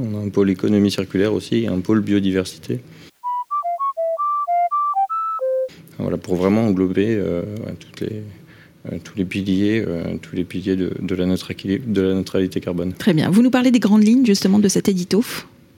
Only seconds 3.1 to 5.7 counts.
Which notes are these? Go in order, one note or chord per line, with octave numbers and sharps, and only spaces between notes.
B5
D6
F5
C#6
E5
D6
F5
D6
G5
E6
C5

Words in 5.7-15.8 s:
voilà, pour vraiment englober euh, toutes les, euh, tous les piliers, euh, tous les piliers de, de, la de la neutralité carbone. Très bien. Vous nous parlez des grandes lignes justement de cet édito